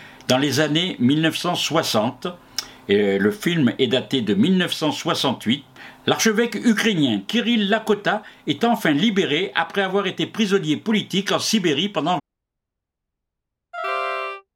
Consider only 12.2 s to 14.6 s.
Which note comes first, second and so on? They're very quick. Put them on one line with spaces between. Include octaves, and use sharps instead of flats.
F5 E5 G4 C5 D5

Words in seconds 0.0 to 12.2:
dans les années 1960 Et le film est daté de 1968. L'archevêque ukrainien Kirill Lakota est enfin libéré après avoir été prisonnier politique en Sibérie pendant